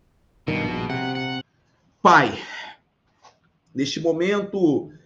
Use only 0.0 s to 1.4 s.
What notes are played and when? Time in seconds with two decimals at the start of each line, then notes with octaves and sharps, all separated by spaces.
0.48 G2 B2 D#3
0.64 A#1
0.90 C3 F#5
1.15 F#5